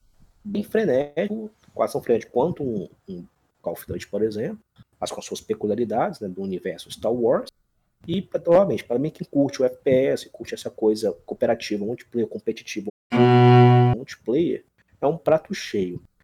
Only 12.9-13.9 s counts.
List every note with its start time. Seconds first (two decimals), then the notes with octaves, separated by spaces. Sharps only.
13.12 B2